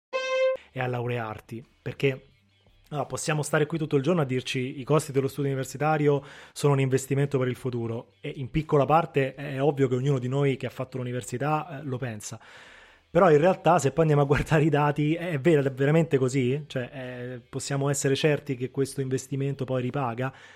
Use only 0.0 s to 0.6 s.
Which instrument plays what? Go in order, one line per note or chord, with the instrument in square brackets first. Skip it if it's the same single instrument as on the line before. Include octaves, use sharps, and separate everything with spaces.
[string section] C5